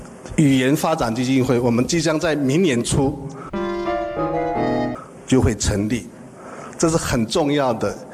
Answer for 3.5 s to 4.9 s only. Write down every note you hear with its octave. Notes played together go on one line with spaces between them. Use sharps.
G3 F4
E4 D5 F5
D#3 E3 F4 C#5 G#5 D#6
B4 E5 F5 G#5
B2 D3 E3 A3 D#5